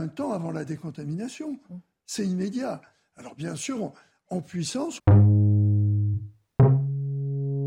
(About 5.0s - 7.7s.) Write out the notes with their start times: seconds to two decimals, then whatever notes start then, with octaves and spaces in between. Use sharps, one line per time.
5.07 G#2
6.60 C#3